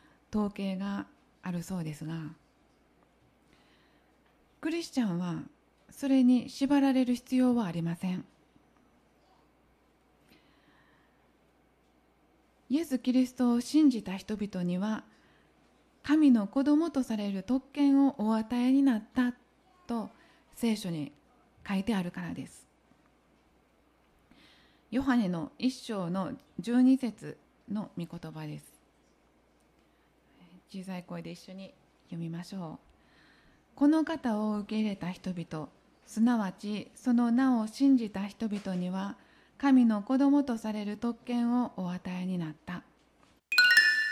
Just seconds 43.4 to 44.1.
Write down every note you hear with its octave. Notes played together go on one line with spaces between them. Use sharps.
D#7
F#6
F7
A#6
A6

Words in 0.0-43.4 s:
統計があるそうですがクリスチャンはそれに縛られる必要はありません。イエス・キリストを信じた人々には神の子供とされる特権をお与えになったと聖書に書いてあるからです。ヨハネの一章の12節 の御言葉です。小さい声で一緒に読みましょう。この方を受け入れた人々すなわちその名を信じた人々には神の子供とされる特権をお与えになった。